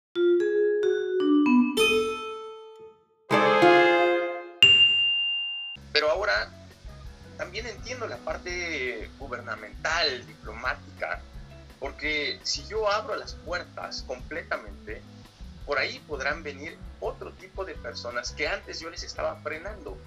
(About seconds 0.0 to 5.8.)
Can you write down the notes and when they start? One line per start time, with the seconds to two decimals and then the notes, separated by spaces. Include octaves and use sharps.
0.16 F4
0.40 G#4
0.83 F#4
1.20 D4
1.46 B3
1.77 A4 D#6
3.31 G#3 G#4 A4 C5 D5
3.62 F4
4.63 F7